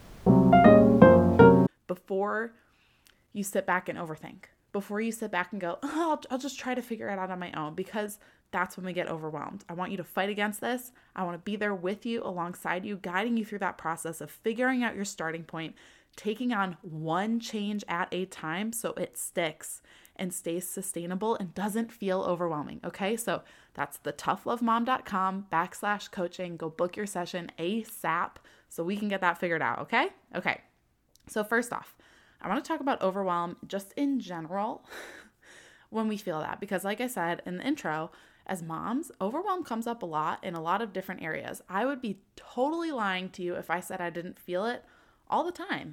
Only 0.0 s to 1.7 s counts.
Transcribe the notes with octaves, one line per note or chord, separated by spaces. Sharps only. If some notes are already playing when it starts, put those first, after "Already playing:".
C2 C3 F#3
F5
C2 A#2 G#3 C#4 D#5
F#2 F3 A#3 C#4 C5
C3 F#3 C#4 A#4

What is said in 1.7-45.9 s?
before you sit back and overthink, before you sit back and go, oh, I'll, I'll just try to figure it out on my own because that's when we get overwhelmed. I want you to fight against this. I want to be there with you, alongside you, guiding you through that process of figuring out your starting point, taking on one change at a time so it sticks and stays sustainable and doesn't feel overwhelming. Okay, so that's the toughlovemom.com backslash coaching. Go book your session ASAP so we can get that figured out. Okay, okay. So, first off, I want to talk about overwhelm just in general when we feel that, because, like I said in the intro, as moms, overwhelm comes up a lot in a lot of different areas. I would be totally lying to you if I said I didn't feel it all the time.